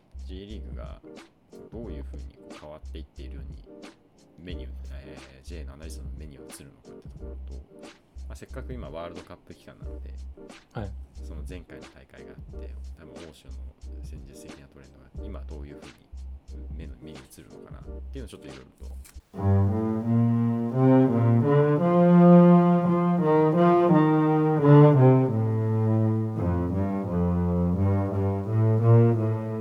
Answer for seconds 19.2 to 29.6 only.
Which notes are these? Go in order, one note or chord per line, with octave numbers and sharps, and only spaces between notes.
G2
A2
A#2
C3
A#2
D3
F3
F3
D#3
F3
D#3
D3
C3
A2
F2
G2
F2
G2
G2
A2
A#2
A2